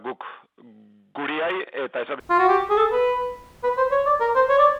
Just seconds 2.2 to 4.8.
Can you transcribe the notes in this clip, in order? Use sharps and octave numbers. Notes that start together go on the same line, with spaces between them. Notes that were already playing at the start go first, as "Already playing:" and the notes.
F4
F#4
G4
G#4
A4
B4
B4
C5
C#5
D5
A#4
C5
C#5
D5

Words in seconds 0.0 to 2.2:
guk guriai, eta ez